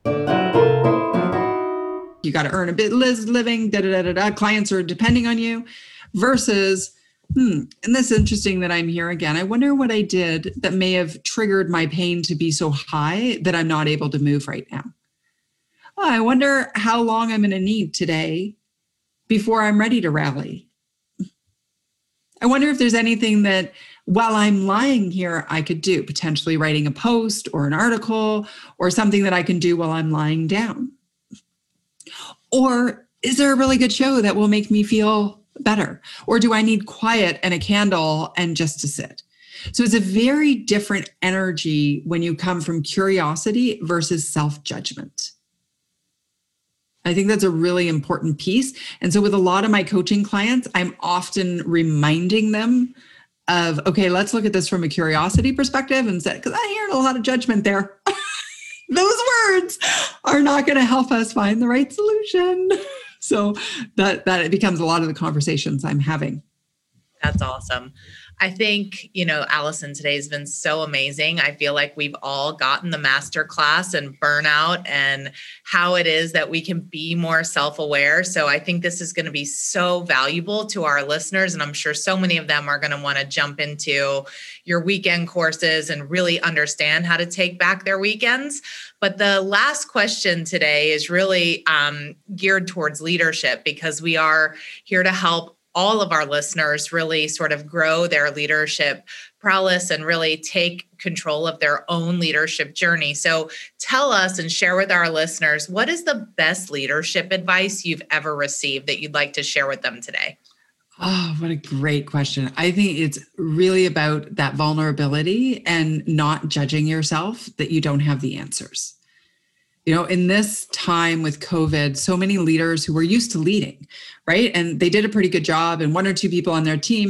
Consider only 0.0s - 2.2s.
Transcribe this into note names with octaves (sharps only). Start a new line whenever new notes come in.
D3 D5
F#3 G3 E4 C5 F#5
C3 F4 A4 A#4
E4 C5 D#5
F3 F#3 C4 E4
D#4 E4 F#4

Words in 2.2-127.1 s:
You got to earn a bit living. Da, da, da, da, da. Clients are depending on you. Versus, hmm, and this is interesting that I'm here again. I wonder what I did that may have triggered my pain to be so high that I'm not able to move right now oh, I wonder how long I'm going to need today before I'm ready to rally. I wonder if there's anything that while I'm lying here, I could do, potentially writing a post or an article or something that I can do while I'm lying down. Or is there a really good show that will make me feel better? Or do I need quiet and a candle and just to sit? So it's a very different energy when you come from curiosity versus self judgment. I think that's a really important piece. And so, with a lot of my coaching clients, I'm often reminding them of, okay, let's look at this from a curiosity perspective and say, because I hear a lot of judgment there. Those words are not going to help us find the right solution. so that that it becomes a lot of the conversations I'm having. That's awesome. I think, you know, Allison, today has been so amazing. I feel like we've all gotten the master class and burnout and how it is that we can be more self aware. So I think this is going to be so valuable to our listeners. And I'm sure so many of them are going to want to jump into your weekend courses and really understand how to take back their weekends. But the last question today is really um, geared towards leadership because we are here to help all of our listeners really sort of grow their leadership prowess and really take control of their own leadership journey. So tell us and share with our listeners what is the best leadership advice you've ever received that you'd like to share with them today? Oh, what a great question. I think it's really about that vulnerability and not judging yourself that you don't have the answers. You know, in this time with COVID, so many leaders who were used to leading, right? And they did a pretty good job, and one or two people on their team